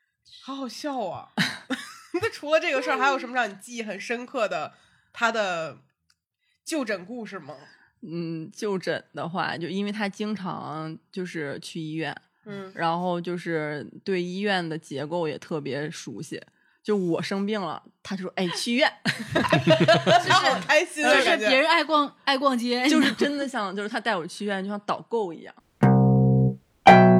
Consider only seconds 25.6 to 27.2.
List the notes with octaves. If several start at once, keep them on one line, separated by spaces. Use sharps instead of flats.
C2
B2 F3 F#3 E5 G5